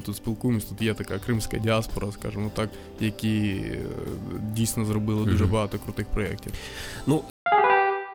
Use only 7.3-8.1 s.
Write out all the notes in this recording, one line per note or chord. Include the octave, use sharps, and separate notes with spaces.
F5
G#4
G4
B4
G4